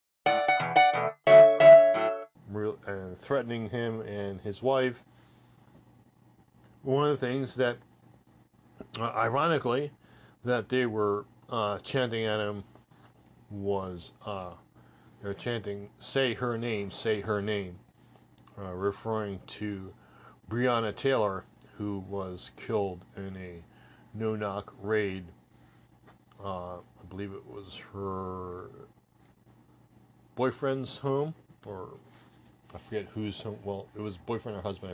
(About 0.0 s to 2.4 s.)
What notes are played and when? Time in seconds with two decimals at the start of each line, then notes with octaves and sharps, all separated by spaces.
0.26 A2 G#3 D5 F#5
0.48 F#5
0.60 E2 B2
0.76 D5 F#5
0.93 E2 B2 A3
1.27 E2 D3 F#3 A3 C#5 E5
1.60 E2 D3 F#3 A3 C#5 E5
1.94 A2 F#3 A3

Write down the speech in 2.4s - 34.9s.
and threatening him and his wife. One of the things that, uh, ironically, that they were uh, chanting at him was uh, they're chanting, "Say her name, say her name," uh, referring to Breonna Taylor, who was killed in a no-knock raid. Uh, I believe it was her boyfriend's home, or I forget whose home. Well, it was boyfriend or husband.